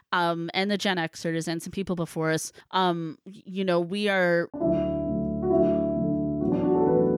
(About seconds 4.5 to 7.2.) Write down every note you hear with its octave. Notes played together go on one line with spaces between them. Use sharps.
D4
D2 D3 F#3 A3 E4
D2 D3 F#3 A3
F#4
D2 D3 F#3 A3 E4
D2 D3 F#3 A3
A1 A2 F#3 B3 F#4
D4
F#4
A4
A1 A2 F#3 B3 B4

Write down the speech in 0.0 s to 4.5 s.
Um and the Gen Xers and some people before us, um you know, we are